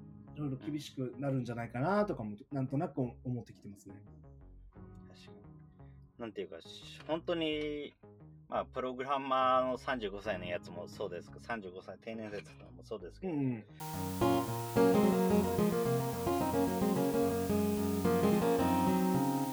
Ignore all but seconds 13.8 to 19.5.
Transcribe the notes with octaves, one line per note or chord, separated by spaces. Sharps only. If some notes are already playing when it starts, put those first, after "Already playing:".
Already playing: D#3
F#2
A#2 C#4 F4
A#2
F#3 A#3 C#4
G#3 C4
F#3
A#3
F2 G#3
A#3
F3 G#3
A#3
C3 A#3
A#3
F2 A#3
C#4 F4
F#2 C4 D#4
A#3 C#4
F#3 A#3 C#4
G#3 C4
C#3 A#3 C#4
A#3 C#4
F#2
A#3
F#2 G#3
F#2
F3 A#3
G#3 C4
F3
A#3 C#4
F#2 C4 D#4
F#3
C#3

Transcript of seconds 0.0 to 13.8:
いろいろ厳しくなるんじゃないかなとかも、なんとなく思ってきてますね。確かに。なんていうか、本当に まあ、プログラマーの35歳のやつもそうですけど、35歳定年説もそうですけど、うん、